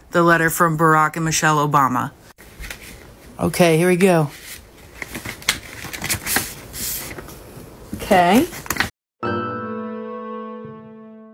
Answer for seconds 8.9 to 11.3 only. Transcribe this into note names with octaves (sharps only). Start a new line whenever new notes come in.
G2 A#2 A3 B4 E6 F#6 G6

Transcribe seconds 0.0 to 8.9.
the letter from Barack and Michelle Obama. Okay, here we go. Okay.